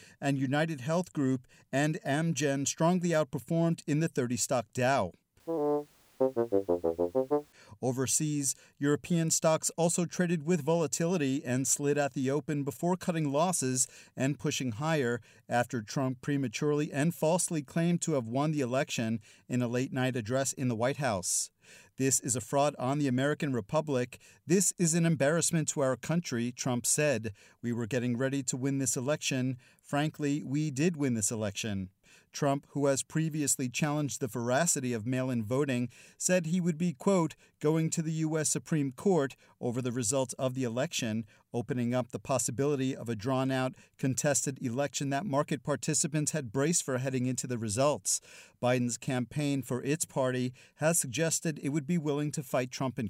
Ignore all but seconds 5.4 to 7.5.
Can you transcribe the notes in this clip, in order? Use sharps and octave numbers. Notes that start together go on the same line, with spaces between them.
E3
D3
C3
A#2
G2
F2
E2
F2
C3
D3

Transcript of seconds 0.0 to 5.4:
and United Health Group and Amgen strongly outperformed in the 30 stock Dow.